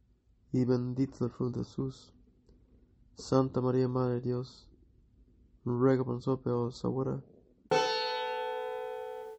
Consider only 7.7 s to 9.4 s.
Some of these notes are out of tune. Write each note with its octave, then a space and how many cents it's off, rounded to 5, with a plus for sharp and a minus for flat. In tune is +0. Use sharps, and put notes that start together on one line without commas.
B3 +25 A4 +0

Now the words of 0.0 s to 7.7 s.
y bendito el fruto de Jesús. Santa María, Madre de Dios, ruega por nosotros ahora